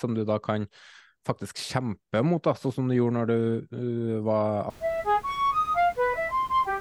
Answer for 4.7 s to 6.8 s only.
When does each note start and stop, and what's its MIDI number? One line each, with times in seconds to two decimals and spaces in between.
4.82 4.99 76
5.05 5.16 68
5.23 5.50 85
5.52 5.73 87
5.74 5.87 77
5.96 6.13 71
6.14 6.27 76
6.31 6.45 84
6.50 6.60 84
6.65 6.75 67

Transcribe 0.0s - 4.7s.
som du da kan faktisk kjempe mot, da, sånn som du gjorde når du uh, var